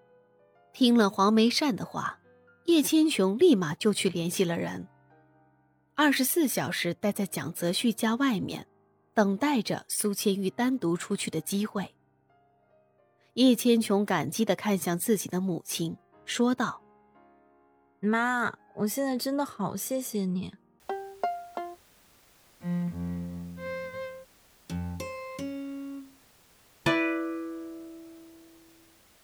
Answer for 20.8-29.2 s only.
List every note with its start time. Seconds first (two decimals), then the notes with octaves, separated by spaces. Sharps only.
20.89 G4
21.23 F5
21.57 F4
22.61 F3
22.92 F2
23.60 C5
24.70 F2
25.00 C5
25.39 C#4
26.86 E4 B4 D5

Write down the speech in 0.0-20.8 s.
听了黄梅善的话，叶千琼立马就去联系了人，二十四小时待在蒋泽旭家外面，等待着苏千玉单独出去的机会。叶千琼感激的看向自己的母亲。说道：“妈，我现在真的好谢谢你，